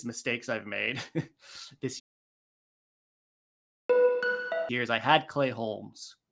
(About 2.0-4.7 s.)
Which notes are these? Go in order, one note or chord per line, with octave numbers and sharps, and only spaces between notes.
B4
F#6
E5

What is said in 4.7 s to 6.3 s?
year is I had Clay Holmes